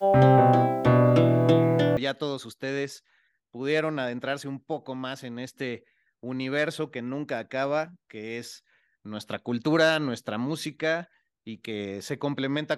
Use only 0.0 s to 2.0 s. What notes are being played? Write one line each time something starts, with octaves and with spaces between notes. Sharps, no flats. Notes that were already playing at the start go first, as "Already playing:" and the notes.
Already playing: G3
C3
C4
B2
E4
B2 D4
E3
E3
D4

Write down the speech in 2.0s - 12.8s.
ya todos ustedes pudieron adentrarse un poco más en este universo que nunca acaba, que es nuestra cultura, nuestra música y que se complementa